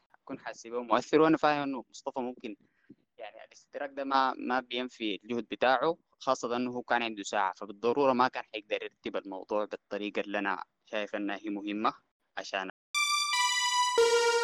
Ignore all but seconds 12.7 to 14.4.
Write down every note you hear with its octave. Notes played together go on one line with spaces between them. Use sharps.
D6
B5
A#4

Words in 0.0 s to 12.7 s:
أكون حاسبه مؤثر وأنا فاهم إنه مصطفى ممكن يعني الاستدراك ده ما ما بينفي الجهد بتاعه. خاصة إنه هو كان عنده ساعة فبالضرورة ما كان حيقدر يرتب الموضوع بالطريقة اللي أنا شايف إنها هي مهمة عشان